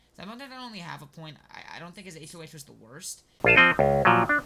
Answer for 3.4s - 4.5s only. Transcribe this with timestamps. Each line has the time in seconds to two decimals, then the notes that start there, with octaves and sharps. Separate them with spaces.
3.44 A#1 F4 A5
3.56 F3 C4 D#5
3.79 C#2
4.05 A#2 F3 F#3
4.29 D4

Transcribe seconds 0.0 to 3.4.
So I don't think I only have a point. I, I don't think his HOH was the worst.